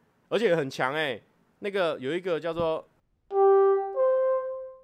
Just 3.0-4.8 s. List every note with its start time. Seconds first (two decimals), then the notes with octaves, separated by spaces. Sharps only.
3.33 G4
3.96 C5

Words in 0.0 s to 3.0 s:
而且很强哎。那个有一个叫做